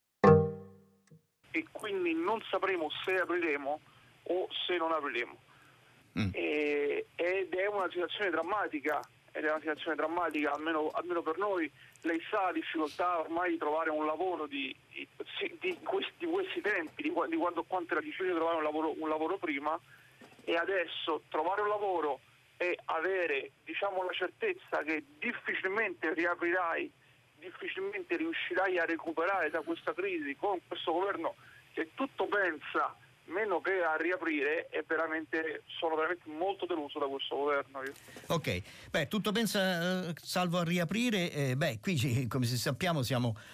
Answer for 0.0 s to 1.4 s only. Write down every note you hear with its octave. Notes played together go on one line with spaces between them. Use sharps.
G2 D#3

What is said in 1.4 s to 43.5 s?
e quindi non sapremo se apriremo o se non apriremo. Mm. E, ed è una situazione drammatica, ed è una situazione drammatica almeno, almeno per noi. Lei sa la difficoltà ormai di trovare un lavoro di, di, di, questi, di questi, tempi, di, quando, quanto era difficile trovare un lavoro, un lavoro prima e adesso trovare un lavoro e avere diciamo, la certezza che difficilmente riaprirai, difficilmente riuscirai a recuperare da questa crisi con questo governo che tutto pensa meno che a riaprire veramente, sono veramente molto deluso da questo governo. Io. Ok, beh, tutto pensa salvo a riaprire, eh, beh, qui come sappiamo siamo,